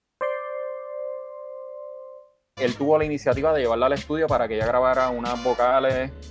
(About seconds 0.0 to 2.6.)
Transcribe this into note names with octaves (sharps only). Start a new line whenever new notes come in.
C5 D5 C6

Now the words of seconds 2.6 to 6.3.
tuvo la iniciativa de llevarla al estudio para que ella grabara unas vocales